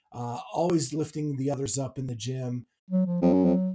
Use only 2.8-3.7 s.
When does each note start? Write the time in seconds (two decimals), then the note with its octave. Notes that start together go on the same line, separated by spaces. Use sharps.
2.90 F#3
3.07 F3
3.22 F2 F#3
3.33 F#2
3.45 F2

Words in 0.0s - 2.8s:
Uh, always lifting the others up in the gym,